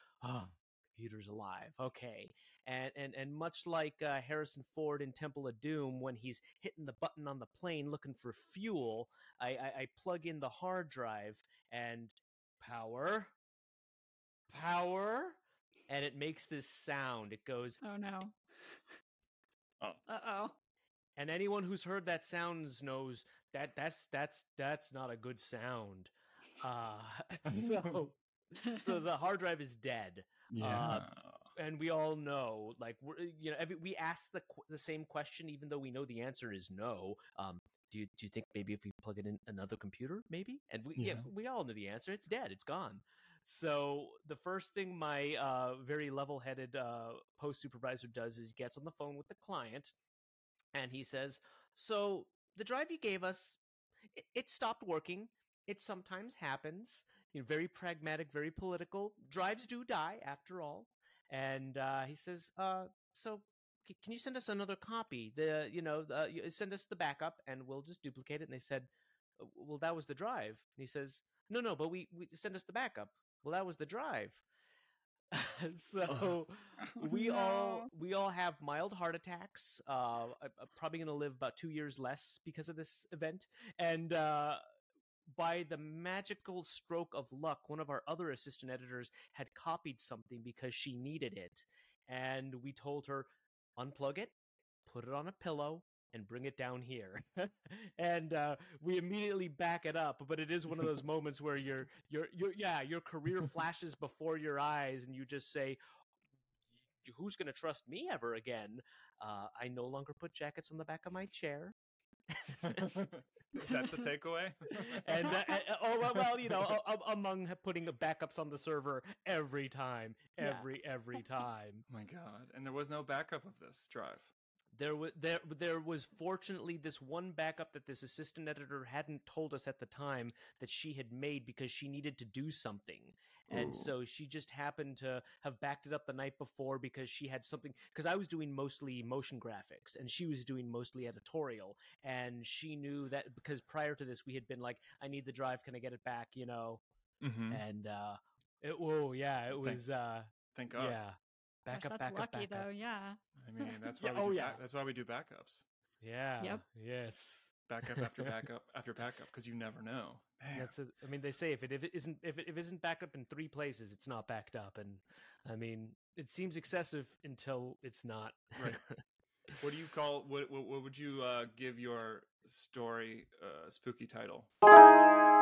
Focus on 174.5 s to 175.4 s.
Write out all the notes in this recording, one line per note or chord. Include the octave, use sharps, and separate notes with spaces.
G#3 D#4 E4 G#4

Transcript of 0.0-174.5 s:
oh, computer's alive, okay, and and and much like uh, Harrison Ford in Temple of Doom when he's hitting the button on the plane looking for fuel, I I, I plug in the hard drive and power, power. And it makes this sound. It goes, oh no. Oh. Uh oh. and anyone who's heard that sounds knows that that's that's that's not a good sound uh so so the hard drive is dead yeah. and we all know like we're, you know every, we ask the the same question even though we know the answer is no um do you, do you think maybe if we plug it in another computer maybe and we yeah. Yeah. we all know the answer it's dead it's gone so the first thing my uh very level-headed uh post supervisor does is he gets on the phone with the client and he says so the drive you gave us it, it stopped working it sometimes happens you know very pragmatic very political. Drives do die after all. And uh, he says uh, so c- can you send us another copy? The you know you send us the backup and we'll just duplicate it. And they said "Uh, well that was the drive. And he says no no but we, we send us the backup. Well that was the drive. So we all we all have mild heart attacks uh i'm probably going to live about two years less because of this event. And uh by the magical stroke of luck one of our other assistant editors had copied something because she needed it. And we told her unplug it put it on a pillow and bring it down here. And uh, we immediately back it up but it is one of those moments where your your your yeah your career flashes before your eyes and you just say who's going to trust me ever again? Uh, i no longer put jackets on the back of my chair Is that the takeaway? and uh, uh, oh well, well you know a- a- among putting backups on the server every time Yeah. every every time Oh my god! And there was no backup of this drive. There was there there was fortunately this one backup that this assistant editor hadn't told us at the time that she had made because she needed to do something and Ooh. so she just happened to have backed it up the night before because she had something because i was doing mostly motion graphics and she was doing mostly editorial and she knew that because prior to this we had been like i need the drive can i get it back you know Mhm. and uh it whoa yeah it Thank- was uh Thank God. yeah Gosh, that's backup lucky backup. though. Yeah. I mean, that's Yeah, why we oh, do yeah. back- that's why we do backups. yeah Yep. yes Backup after backup after backup because you never know. Man. That's a, I mean, they say if it if it isn't if it, if it isn't backed up in three places, it's not backed up, and I mean, it seems excessive until it's not. Right. What do you call what? What, what would you uh, give your story uh, spooky title?